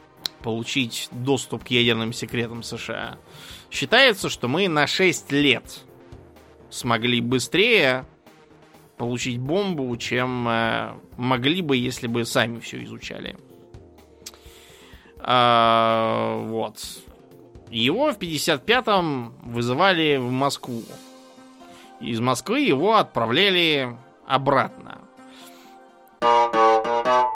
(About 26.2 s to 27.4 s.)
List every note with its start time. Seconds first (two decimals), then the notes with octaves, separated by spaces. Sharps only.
26.22 A#2
26.53 A2
26.84 A#2
27.05 B2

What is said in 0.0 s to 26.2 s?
получить доступ к ядерным секретам США. Считается, что мы на 6 лет смогли быстрее получить бомбу, чем э, могли бы, если бы сами все изучали. А, вот. Его в 55-м вызывали в Москву. Из Москвы его отправляли обратно.